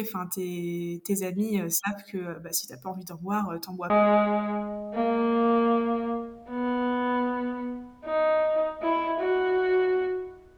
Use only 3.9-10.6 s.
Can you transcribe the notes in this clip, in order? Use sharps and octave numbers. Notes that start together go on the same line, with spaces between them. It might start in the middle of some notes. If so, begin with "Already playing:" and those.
Already playing: G#3
A#3
B3
D#4
E4
F#4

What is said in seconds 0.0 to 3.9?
Enfin, tes, tes amis savent que bah, si t'as pas envie d'en boire, t'en bois